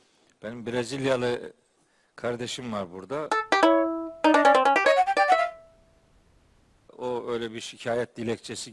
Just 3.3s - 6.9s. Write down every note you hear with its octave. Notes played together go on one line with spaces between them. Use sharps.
A4
G4
E4 C#5
D#4 D5
D4 D#5
C#4 D5
C4
C#4
G4
C#5 D#5
F#5
G5
D5 G5
F#5
E5
F5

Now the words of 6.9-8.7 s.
O öyle bir şikayet dilekçesi